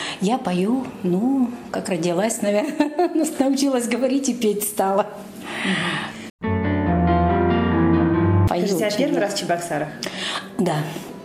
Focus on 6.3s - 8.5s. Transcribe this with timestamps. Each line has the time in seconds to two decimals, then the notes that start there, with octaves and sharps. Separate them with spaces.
6.43 F#2 A3
6.64 D4
6.86 E2 F3
7.07 F4
7.29 F2 G3
7.50 A#3
7.72 E3
7.93 D#4
8.14 G2 F3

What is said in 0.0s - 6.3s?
Я пою, ну, как родилась, наверное, научилась говорить и петь стала. Угу.